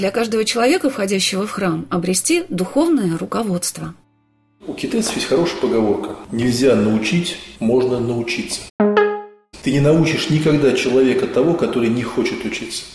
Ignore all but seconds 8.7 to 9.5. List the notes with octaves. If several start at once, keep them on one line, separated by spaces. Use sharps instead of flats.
G#3
G#4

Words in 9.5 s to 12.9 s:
Ты не научишь никогда человека того, который не хочет учиться.